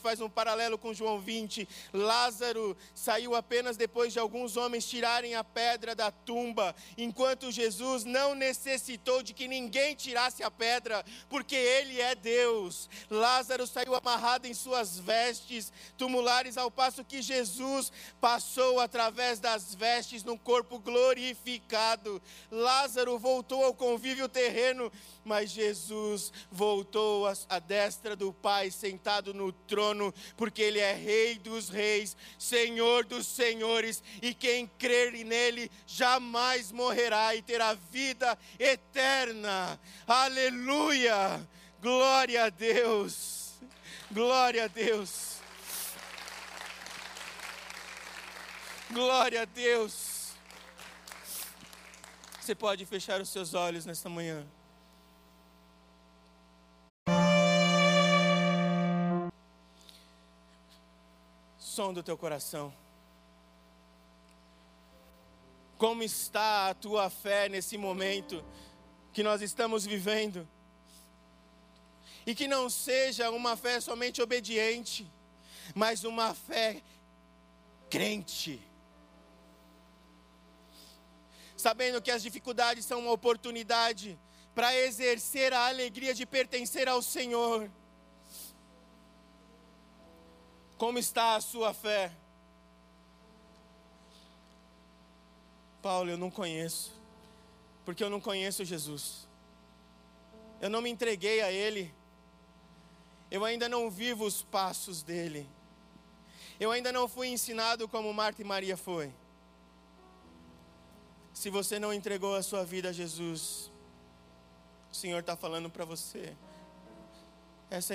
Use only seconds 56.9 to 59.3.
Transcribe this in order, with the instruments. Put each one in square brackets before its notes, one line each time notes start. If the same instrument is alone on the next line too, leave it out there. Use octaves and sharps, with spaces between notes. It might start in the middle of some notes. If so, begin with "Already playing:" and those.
[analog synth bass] F3 [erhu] D5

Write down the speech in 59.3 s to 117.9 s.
Som do teu coração. Como está a tua fé nesse momento que nós estamos vivendo? E que não seja uma fé somente obediente, mas uma fé crente. Sabendo que as dificuldades são uma oportunidade para exercer a alegria de pertencer ao Senhor como está a sua fé? Paulo, eu não conheço, porque eu não conheço Jesus. Eu não me entreguei a Ele. Eu ainda não vivo os passos dele. Eu ainda não fui ensinado como Marta e Maria foi. Se você não entregou a sua vida a Jesus, o Senhor está falando para você: essa